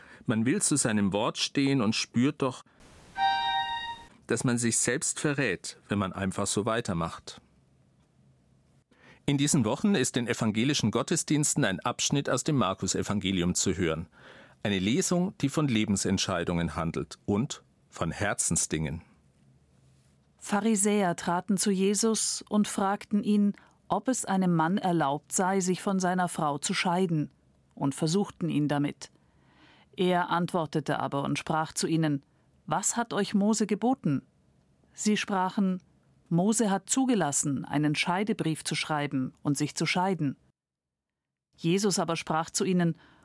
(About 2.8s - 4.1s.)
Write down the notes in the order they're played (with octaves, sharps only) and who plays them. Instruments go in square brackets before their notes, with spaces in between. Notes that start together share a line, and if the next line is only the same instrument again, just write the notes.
[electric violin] G5 [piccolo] A#5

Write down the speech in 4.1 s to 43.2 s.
dass man sich selbst verrät, wenn man einfach so weitermacht. In diesen Wochen ist in evangelischen Gottesdiensten ein Abschnitt aus dem Markus-Evangelium zu hören. Eine Lesung, die von Lebensentscheidungen handelt und von Herzensdingen. Pharisäer traten zu Jesus und fragten ihn, ob es einem Mann erlaubt sei, sich von seiner Frau zu scheiden, und versuchten ihn damit. Er antwortete aber und sprach zu ihnen, Was hat euch Mose geboten? Sie sprachen, Mose hat zugelassen, einen Scheidebrief zu schreiben und sich zu scheiden. Jesus aber sprach zu ihnen,